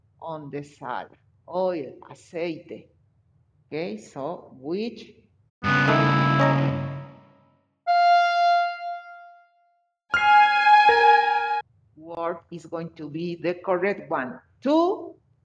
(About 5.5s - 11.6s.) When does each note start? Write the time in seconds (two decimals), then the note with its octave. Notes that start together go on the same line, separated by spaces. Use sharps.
5.64 G2 C#3 B3
5.88 D#3 A3 E4
6.40 C#4 D#5 A#5
7.88 F5
10.14 G#5 F6 C7
10.89 A#4